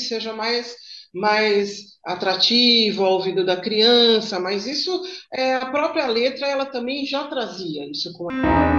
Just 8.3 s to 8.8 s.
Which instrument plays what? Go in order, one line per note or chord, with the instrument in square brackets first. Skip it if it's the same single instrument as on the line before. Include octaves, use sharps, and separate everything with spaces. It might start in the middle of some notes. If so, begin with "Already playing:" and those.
Already playing: [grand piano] C4
[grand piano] E2 [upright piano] D#4
[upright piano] D4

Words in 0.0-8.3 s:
seja mais, mais atrativo ao ouvido da criança, mas isso, é, a própria letra, ela também já trazia isso com